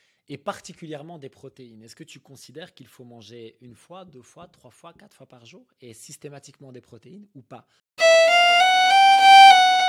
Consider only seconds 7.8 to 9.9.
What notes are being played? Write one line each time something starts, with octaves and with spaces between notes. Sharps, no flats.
E5
F5
F#5
G5
G5
F#5